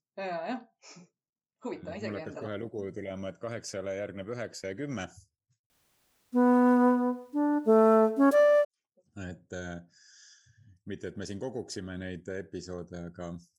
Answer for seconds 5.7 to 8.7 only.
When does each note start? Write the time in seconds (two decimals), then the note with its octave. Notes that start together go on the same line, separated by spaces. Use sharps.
6.33 B3
7.33 D4
7.66 A3
8.17 C#4
8.32 D5